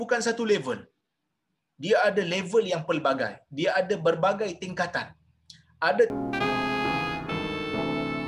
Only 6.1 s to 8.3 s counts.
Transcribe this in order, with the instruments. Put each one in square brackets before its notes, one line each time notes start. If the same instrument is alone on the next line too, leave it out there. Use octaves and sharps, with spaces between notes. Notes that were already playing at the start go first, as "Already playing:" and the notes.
Already playing: [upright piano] C#2 B2 G#3 C#4 F4
[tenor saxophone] G4
[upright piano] D2 C3 F3 G#3 C4 [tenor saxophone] G#4
[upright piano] D#2 C#3 E3
[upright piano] G#1 G2 D#3 [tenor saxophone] A4
[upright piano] D2 C3 E3 A3 D4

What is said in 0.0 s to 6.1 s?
bukan satu level. Dia ada level yang pelbagai. Dia ada berbagai tingkatan ada